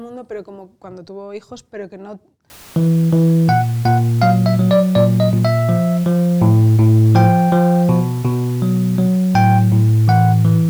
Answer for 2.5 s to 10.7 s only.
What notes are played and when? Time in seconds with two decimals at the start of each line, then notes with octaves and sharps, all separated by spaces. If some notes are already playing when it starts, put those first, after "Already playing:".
2.76 E3
3.13 E3
3.48 A#2 F#5
3.85 A#2 F#5
4.22 F#3 F5
4.46 E5
4.59 F#3
4.71 D5
4.95 A#2 D5
5.20 D#5
5.33 A#2
5.45 E5
5.69 F3
6.06 F3
6.42 A2
6.79 A2
7.15 F3 G5
7.52 F3
7.89 B2
8.25 B2
8.62 F#3
8.98 F#3
9.35 A2 G5
9.72 A2
10.08 E3 F#5
10.45 E3